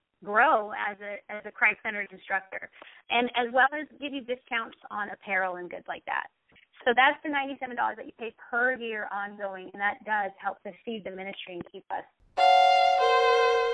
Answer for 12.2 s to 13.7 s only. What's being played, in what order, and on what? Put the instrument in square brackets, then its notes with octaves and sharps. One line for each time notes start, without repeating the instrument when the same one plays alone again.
[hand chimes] C#5 F#5 A5 [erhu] F5
[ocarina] A#4 [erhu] C5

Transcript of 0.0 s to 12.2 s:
grow as a as a Christ-centered instructor, and as well as give you discounts on apparel and goods like that. So that's the ninety-seven dollars that you pay per year ongoing, and that does help to feed the ministry and keep us